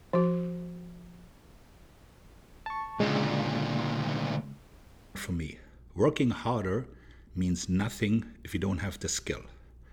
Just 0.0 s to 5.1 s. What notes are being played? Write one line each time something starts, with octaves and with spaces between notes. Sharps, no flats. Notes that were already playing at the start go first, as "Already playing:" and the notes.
F3 F#4
A5 C#6
D2 A#2 C#3 G#3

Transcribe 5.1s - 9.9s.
from me. Working harder means nothing if you don't have the skill.